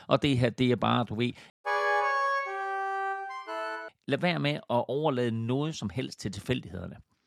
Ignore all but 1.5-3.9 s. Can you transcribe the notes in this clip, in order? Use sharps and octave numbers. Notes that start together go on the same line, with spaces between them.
G#4 B4 D5 G#5 C#6
C#5 C#6
G4
C6
E4 A4 F#6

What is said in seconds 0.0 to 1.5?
Og det her, det er bare, du ved,